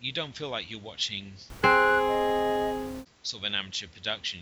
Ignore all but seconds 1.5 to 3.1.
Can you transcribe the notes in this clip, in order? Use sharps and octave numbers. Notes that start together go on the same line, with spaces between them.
C4 G#4 F#6
D#5